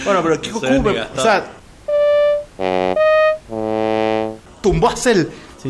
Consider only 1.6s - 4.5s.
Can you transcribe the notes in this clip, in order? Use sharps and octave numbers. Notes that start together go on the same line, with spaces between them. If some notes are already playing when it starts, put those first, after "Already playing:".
D5
F#2
D#5
A2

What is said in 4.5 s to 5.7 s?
tumbó a Cell. Sí.